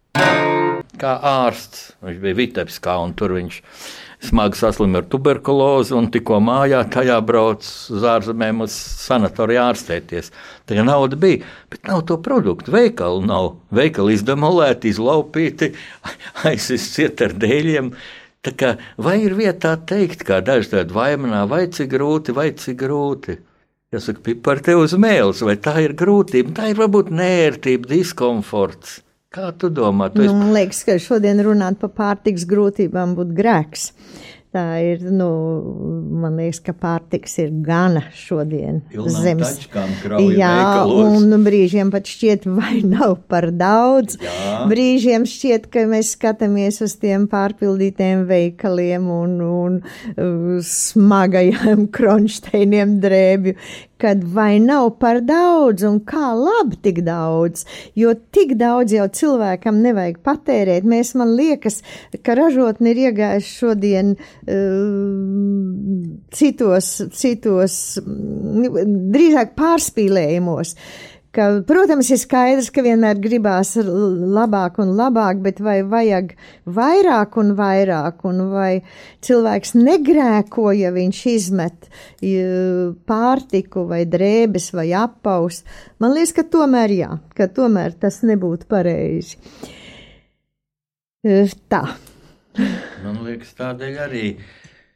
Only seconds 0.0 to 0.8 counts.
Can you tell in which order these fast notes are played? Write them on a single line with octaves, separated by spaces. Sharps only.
D3 F#3 D#4 F3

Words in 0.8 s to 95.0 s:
kā ārsts. Viņš bija Vitebskā un tur viņš smagi saslima ar tuberkulozi un tikko mājā tajā brauc uz ārzemēm uz sanatoriju ārstēties. Tā nauda bija, bet nav to produktu. Veikalu nav. Veikali izdemolēti, izlaupīti, aizsiet ar dēļiem. Kā, vai ir vietā teikt, kā daži tādi vaimanā, vai cik grūti, vai cik grūti? Jāsaka, pipar te uz mēles, vai tā ir grūtība, tā ir varbūt nērtība, diskomforts. Kā tu domā? Tu nu, esi... Man liekas, ka šodien runāt par pārtiks grūtībām būtu grēks. Tā ir, nu, man liekas, ka pārtiks ir gana šodien Pilnām zemes. Jā, veikalos. un brīžiem pat šķiet, vai nav par daudz. Jā. Brīžiem šķiet, ka mēs skatāmies uz tiem pārpildītiem veikaliem un, un uh, smagajiem kronšteiniem drēbju, kad vai nav par daudz un kā labi tik daudz, jo tik daudz jau cilvēkam nevajag patērēt. Mēs, man liekas, ka ražotni ir iegājuši šodien uh, citos, citos, drīzāk pārspīlējumos. Uh, ka, protams, ir skaidrs, ka vienmēr gribās labāk un labāk, bet vai vajag vairāk un vairāk, un vai cilvēks negrēko, ja viņš izmet pārtiku vai drēbes vai apaus. Man liekas, ka tomēr jā, ka tomēr tas nebūtu pareizi. Tā. Man liekas, tādēļ arī